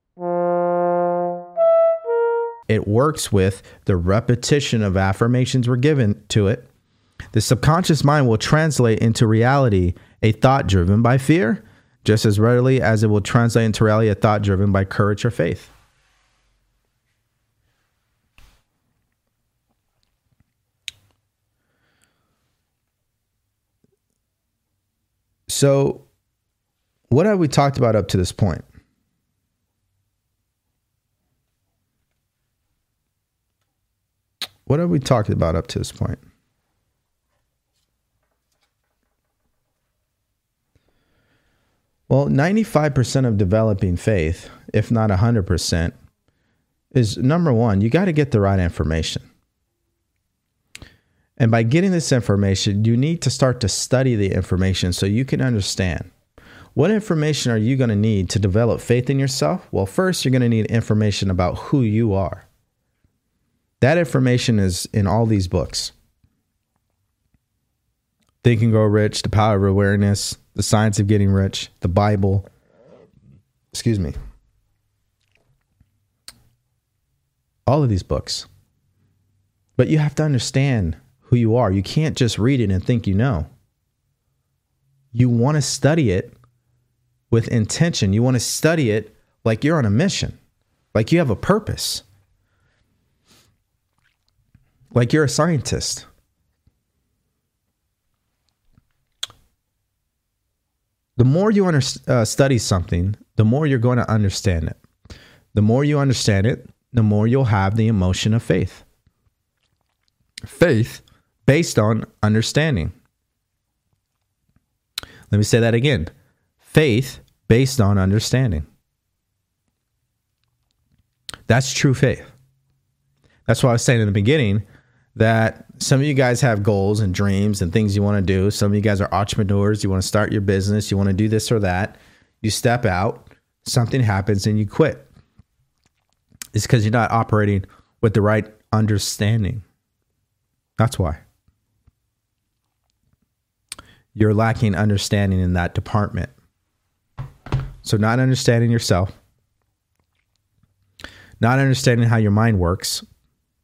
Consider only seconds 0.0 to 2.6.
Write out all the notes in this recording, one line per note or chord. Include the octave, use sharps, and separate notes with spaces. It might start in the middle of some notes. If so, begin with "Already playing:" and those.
F3
E5
A#4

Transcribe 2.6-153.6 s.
It works with the repetition of affirmations we're given to it. The subconscious mind will translate into reality a thought driven by fear just as readily as it will translate into reality a thought driven by courage or faith. So, what have we talked about up to this point? What have we talked about up to this point? Well, 95% of developing faith, if not 100%, is number one, you got to get the right information. And by getting this information, you need to start to study the information so you can understand. What information are you going to need to develop faith in yourself? Well, first, you're going to need information about who you are. That information is in all these books Think and Grow Rich, The Power of Awareness, The Science of Getting Rich, The Bible. Excuse me. All of these books. But you have to understand who you are. You can't just read it and think you know. You want to study it with intention. You want to study it like you're on a mission, like you have a purpose, like you're a scientist. The more you under, uh, study something, the more you're going to understand it. The more you understand it, the more you'll have the emotion of faith. Faith based on understanding. Let me say that again faith based on understanding. That's true faith. That's why I was saying in the beginning that some of you guys have goals and dreams and things you want to do. Some of you guys are entrepreneurs. You want to start your business. You want to do this or that. You step out, something happens, and you quit. It's because you're not operating with the right understanding. That's why you're lacking understanding in that department. So, not understanding yourself, not understanding how your mind works,